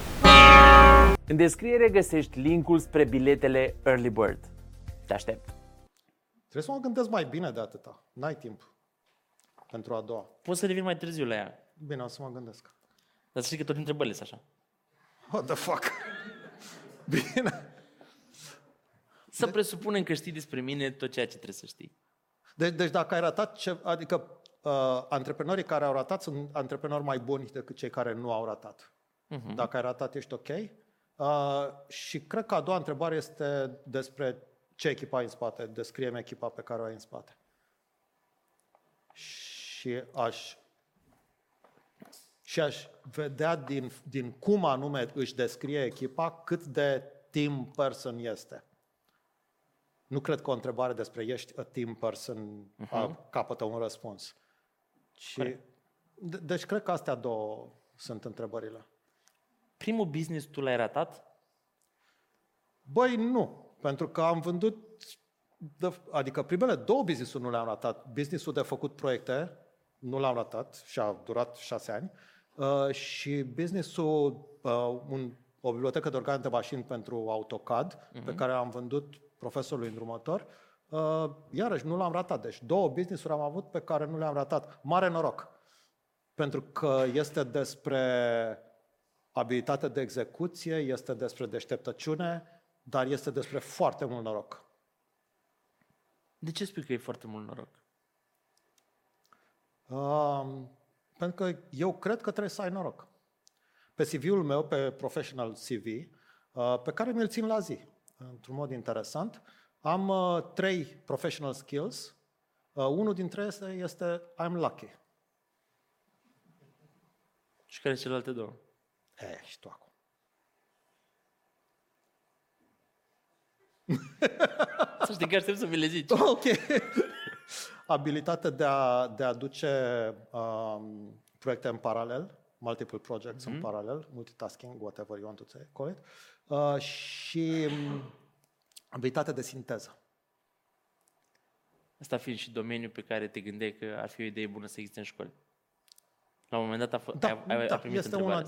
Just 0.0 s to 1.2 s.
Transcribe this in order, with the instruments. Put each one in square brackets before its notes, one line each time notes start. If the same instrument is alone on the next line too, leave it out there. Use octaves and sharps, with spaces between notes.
[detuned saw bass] A#1 [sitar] G3 [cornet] C#4 [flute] D#6